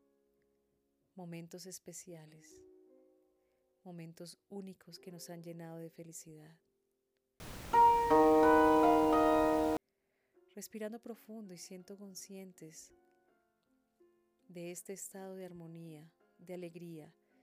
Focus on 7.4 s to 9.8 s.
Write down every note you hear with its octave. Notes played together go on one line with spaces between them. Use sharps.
A#4
D#3
B4
F5
D#5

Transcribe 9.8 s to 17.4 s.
respirando profundo y siento conscientes de este estado de armonía, de alegría,